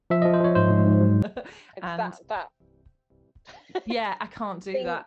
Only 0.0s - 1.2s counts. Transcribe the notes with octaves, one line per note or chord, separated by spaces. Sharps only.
F3 E5
F3 D#5
C5
F3 C#5
G#2 C5
G#2
G#2
F#3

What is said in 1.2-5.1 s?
and that, that. Yeah, I can't do that.